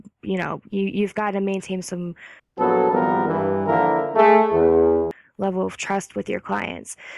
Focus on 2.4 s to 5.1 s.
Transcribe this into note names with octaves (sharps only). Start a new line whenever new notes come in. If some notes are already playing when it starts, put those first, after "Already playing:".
A#1 F#3 B3 A4
G#1 F3 G3 B3 A#4
G2 E3
D3 F3 A#3 E4 A#4
G#3 A3
E2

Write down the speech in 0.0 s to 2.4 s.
you know, you, you've got to maintain some